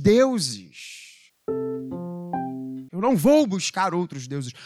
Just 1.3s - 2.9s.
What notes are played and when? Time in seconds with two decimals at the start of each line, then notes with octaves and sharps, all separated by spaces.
1.48 C3 A4
1.91 F3
2.33 C3 G5